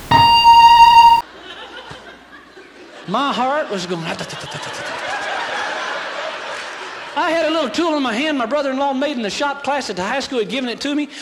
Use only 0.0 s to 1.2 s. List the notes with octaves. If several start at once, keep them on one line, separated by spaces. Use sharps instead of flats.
A#5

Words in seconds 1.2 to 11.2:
My heart was going. I had a little tool in my hand my brother in law made in the shop class at the high school had given it to me.